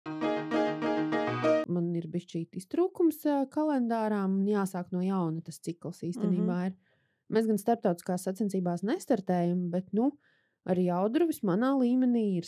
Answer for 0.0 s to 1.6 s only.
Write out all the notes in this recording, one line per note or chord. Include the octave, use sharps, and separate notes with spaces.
D#3
A#3 D#4 G#4
D#3
A#3 D#4 G#4
D#3
A#3 D#4 G#4
D#3
A#3 D#4 G#4
B2
A#3 D#4 A#4 D#5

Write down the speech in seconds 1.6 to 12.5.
man ir bijis šī iztrūkums kalendārā, un jāsāk no jauna tas cikls īstenībā. Mm -hmm. ir. Mēs gan starptautiskās sacensībās nestartējam, bet nu, uh, Arī Audruvis manā līmenī ir